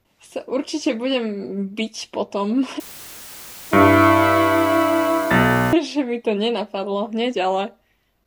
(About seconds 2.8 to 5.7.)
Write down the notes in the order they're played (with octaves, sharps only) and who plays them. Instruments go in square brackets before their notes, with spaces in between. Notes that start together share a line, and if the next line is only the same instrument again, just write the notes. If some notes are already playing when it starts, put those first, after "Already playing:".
[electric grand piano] G2 [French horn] E4
[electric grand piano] B1 A6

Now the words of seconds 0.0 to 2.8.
Sa určite budem byť potom,